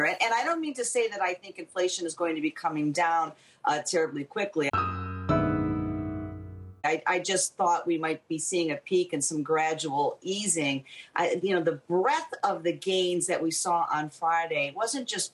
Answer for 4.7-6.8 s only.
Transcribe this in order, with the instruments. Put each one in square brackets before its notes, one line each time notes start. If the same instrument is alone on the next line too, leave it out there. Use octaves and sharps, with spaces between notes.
[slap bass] F#2 [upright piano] D#6 E6
[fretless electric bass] A#1 D3 [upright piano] G#2 [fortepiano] B3 E4 E6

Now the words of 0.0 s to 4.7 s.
And, and I don't mean to say that I think inflation is going to be coming down uh, terribly quickly.